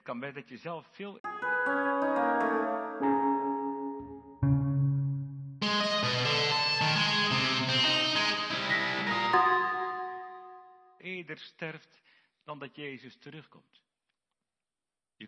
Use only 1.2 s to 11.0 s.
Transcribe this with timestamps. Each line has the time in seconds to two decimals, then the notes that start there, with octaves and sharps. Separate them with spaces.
1.24 G#4
1.42 B4
1.66 C#4
2.02 D#4
2.16 A#3
2.40 A3
3.00 C#4 G#4 G#5 A#5
4.43 C#3
5.62 G#3
5.80 D#5
6.03 B2
6.25 D3
6.52 A5
6.81 D#3
6.95 G#3
7.31 C3
7.69 C4
7.85 D#4
8.16 G#3
8.51 G3 E4
8.70 A#6 B6
9.07 F4 A#4 D#6 A#6
9.33 F#4 F#5 C6 D#6 G#6 A6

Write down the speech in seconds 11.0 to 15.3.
eerder sterft dan dat Jezus terugkomt. Je